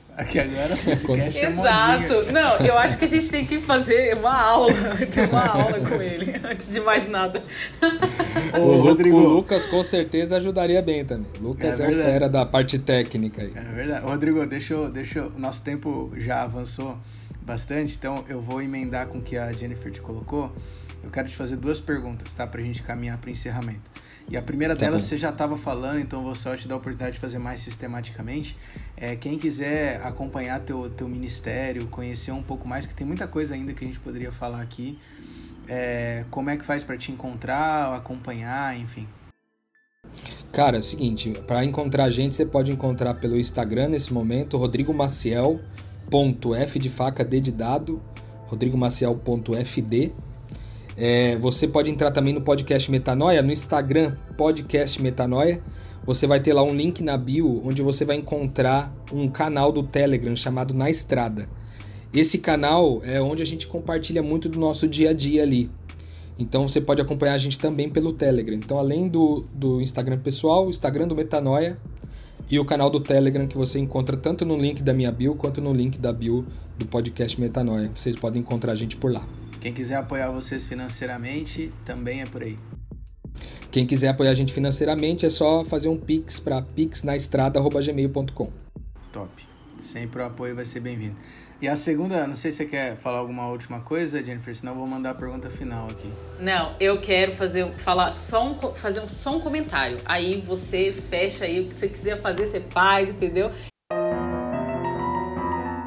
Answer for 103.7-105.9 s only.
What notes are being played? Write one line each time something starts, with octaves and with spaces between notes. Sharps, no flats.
F3 D#5
E2
E2
C3 E5
E5
F3
A#5
E2 B5
F#3 A#5
F2 B5
A#5
B3
A5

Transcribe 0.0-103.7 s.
Aqui agora podcast é Exato. Não, eu acho que a gente tem que fazer uma aula, ter uma aula com ele, antes de mais nada. O, Rodrigo... o Lucas com certeza ajudaria bem também. O Lucas é, é o fera da parte técnica aí. É verdade. Rodrigo, deixa eu, deixa eu... Nosso tempo já avançou bastante, então eu vou emendar com o que a Jennifer te colocou. Eu quero te fazer duas perguntas, tá? Pra gente caminhar para encerramento. E a primeira tá delas bom. você já estava falando, então vou só te dar a oportunidade de fazer mais sistematicamente. É, quem quiser acompanhar teu, teu ministério, conhecer um pouco mais, que tem muita coisa ainda que a gente poderia falar aqui. É, como é que faz para te encontrar, acompanhar, enfim? Cara, é o seguinte, para encontrar a gente, você pode encontrar pelo Instagram nesse momento, Rodrigo Maciel, ponto F de faca, D de dado, rodrigomaciel.fd. É, você pode entrar também no podcast Metanoia, no Instagram, podcast Metanoia. Você vai ter lá um link na bio onde você vai encontrar um canal do Telegram chamado Na Estrada. Esse canal é onde a gente compartilha muito do nosso dia a dia ali. Então você pode acompanhar a gente também pelo Telegram. Então, além do, do Instagram pessoal, o Instagram do Metanoia e o canal do Telegram que você encontra tanto no link da minha bio quanto no link da bio do podcast Metanoia. Vocês podem encontrar a gente por lá. Quem quiser apoiar vocês financeiramente, também é por aí. Quem quiser apoiar a gente financeiramente é só fazer um pix para pixnaestrada@gmail.com. Top. Sempre o apoio vai ser bem-vindo. E a segunda, não sei se você quer falar alguma última coisa, Jennifer, senão eu vou mandar a pergunta final aqui. Não, eu quero fazer, falar só um, fazer um, só um comentário. Aí você fecha aí, o que você quiser fazer, você faz, entendeu?